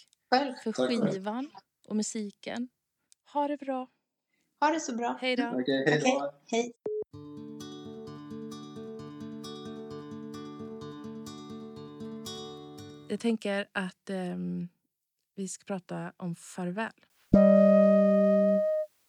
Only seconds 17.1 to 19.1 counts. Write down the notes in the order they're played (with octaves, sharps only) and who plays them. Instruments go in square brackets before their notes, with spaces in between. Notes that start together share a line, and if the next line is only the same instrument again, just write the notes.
[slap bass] G3 [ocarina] D#5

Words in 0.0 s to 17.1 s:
Själv, för Tack skivan och musiken. Ha det bra. ha det så bra. Hej då. Okej, hej då. Okej, hej. Jag tänker att ehm, vi ska prata om Farväl.